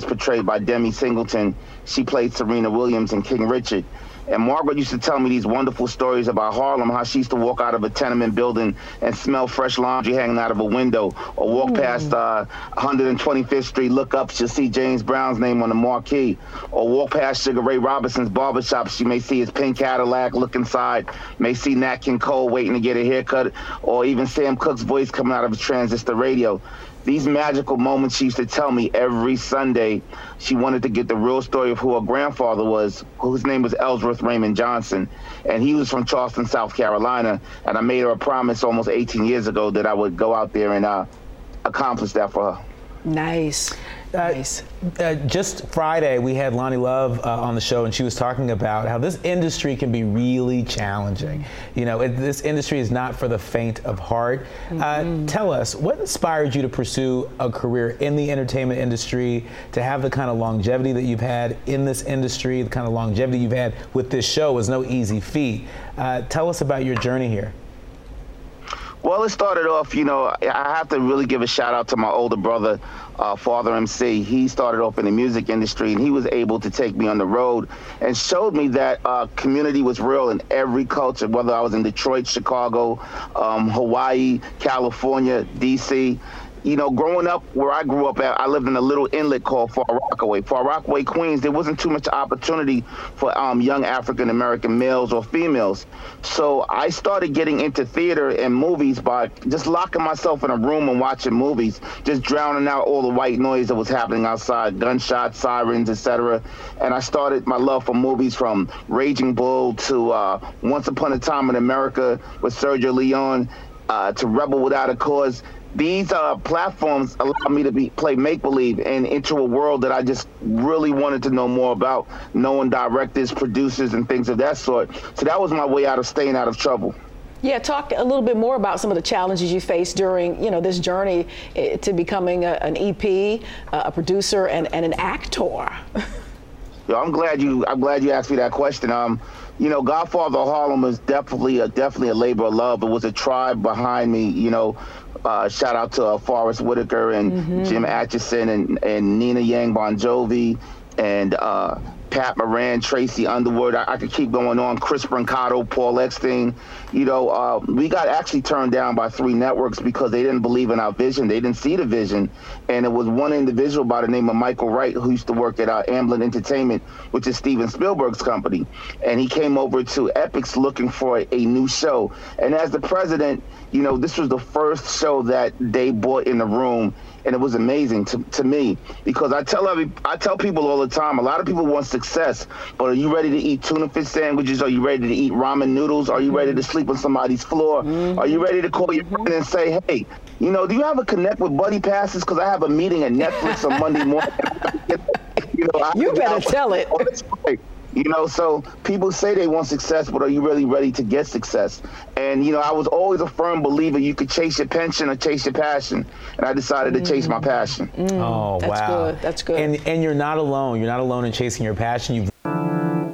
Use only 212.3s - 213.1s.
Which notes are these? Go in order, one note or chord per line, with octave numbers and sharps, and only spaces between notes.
D3 E3 F3 D4 E4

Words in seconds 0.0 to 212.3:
portrayed by Demi Singleton. She played Serena Williams in King Richard. And Margaret used to tell me these wonderful stories about Harlem, how she used to walk out of a tenement building and smell fresh laundry hanging out of a window, or walk mm. past uh, 125th Street, look up, she'll see James Brown's name on the marquee, or walk past Sugar Ray Robinson's barbershop, she may see his pink Cadillac, look inside, may see Nat King Cole waiting to get a haircut, or even Sam Cooke's voice coming out of a transistor radio these magical moments she used to tell me every Sunday. She wanted to get the real story of who her grandfather was, whose name was Ellsworth Raymond Johnson. And he was from Charleston, South Carolina. And I made her a promise almost 18 years ago that I would go out there and uh, accomplish that for her. Nice. Uh, nice. Uh, just Friday, we had Loni Love uh, on the show, and she was talking about how this industry can be really challenging. You know, it, this industry is not for the faint of heart. Uh, mm-hmm. tell us, what inspired you to pursue a career in the entertainment industry, to have the kind of longevity that you've had in this industry, the kind of longevity you've had with this show was no easy feat. Uh, tell us about your journey here. Well, it started off, you know, I have to really give a shout out to my older brother, uh, Father MC. He started off in the music industry and he was able to take me on the road and showed me that uh, community was real in every culture, whether I was in Detroit, Chicago, um, Hawaii, California, DC you know, growing up where I grew up at, I lived in a little inlet called Far Rockaway. Far Rockaway, Queens, there wasn't too much opportunity for um, young African American males or females. So I started getting into theater and movies by just locking myself in a room and watching movies, just drowning out all the white noise that was happening outside, gunshots, sirens, etc. And I started my love for movies from Raging Bull to uh, Once Upon a Time in America with Sergio Leone uh, to Rebel Without a Cause these uh, platforms allow me to be play make believe and into a world that I just really wanted to know more about, knowing directors, producers, and things of that sort. So that was my way out of staying out of trouble. Yeah, talk a little bit more about some of the challenges you faced during, you know, this journey eh, to becoming a, an EP, a producer, and, and an actor. Yo, I'm glad you. I'm glad you asked me that question. Um, you know, Godfather Harlem was definitely a definitely a labor of love. It was a tribe behind me. You know, uh, shout out to uh, Forest Whitaker and mm-hmm. Jim Atchison and, and Nina Yang Bongiovi and uh, Pat Moran, Tracy Underwood. I, I, could keep going on. Chris Brancato, Paul Eckstein. You know, uh, we got actually turned down by three networks because they didn't believe in our vision. They didn't see the vision. And it was one individual by the name of Michael Wright who used to work at uh, Amblin Entertainment, which is Steven Spielberg's company. And he came over to Epix looking for a, a new show. And as the president, you know, this was the first show that they bought in the room and it was amazing to, to me because I tell every I tell people all the time. A lot of people want success, but are you ready to eat tuna fish sandwiches? Are you ready to eat ramen noodles? Are you ready to sleep on somebody's floor? Mm-hmm. Are you ready to call your friend and say, hey, you know, do you have a connect with Buddy Passes? Because I have a meeting at Netflix on Monday morning. you know, you better tell it. You know, so people say they want success, but are you really ready to get success? And you know, I was always a firm believer you could chase your pension or chase your passion, and I decided to chase my passion. Mm, oh, that's wow, good. That's good. And and you're not alone. You're not alone in chasing your passion. You've